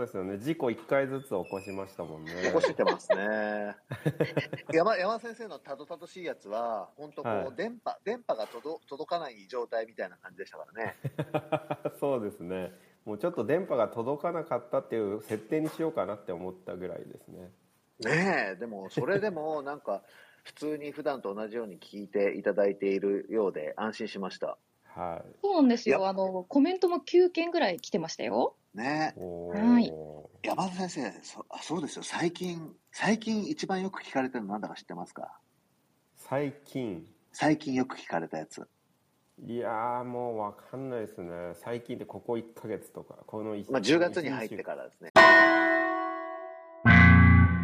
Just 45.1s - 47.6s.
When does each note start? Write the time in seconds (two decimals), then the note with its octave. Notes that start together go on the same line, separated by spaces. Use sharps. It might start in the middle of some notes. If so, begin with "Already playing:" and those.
45.16 E4 F#4 C6
46.85 F2 A#2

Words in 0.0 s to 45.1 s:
ですよね事故1回ずつ起こしましたもんね 起こしてますね。山山先生のたどたどしいやつは、本当こう、はい電波、電波が届届かない状態みたいな感じでしたからね。そうですねもうちょっと電波が届かなかったっていう設定にしようかなって思ったぐらいですねねえ、でも、それでも、なんか、普通に普段と同じように聞いていただいているようで安心しました。はいそうなんですよ。あの、コメントも9件ぐらい来てましたよ。ねえ。おはい山田先生そあ、そうですよ。最近、最近一番よく聞かれてるのなんだか知ってますか？最近最近よく聞かれたやつ。いやーもうわかんないですね最近ってここ1ヶ月とかこの1まあ、10月に入ってからですね。